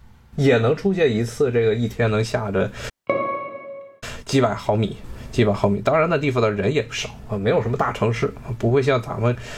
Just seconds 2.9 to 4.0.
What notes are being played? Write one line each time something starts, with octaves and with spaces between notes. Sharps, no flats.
C#5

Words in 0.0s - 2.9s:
也能出现一次这个一天能下着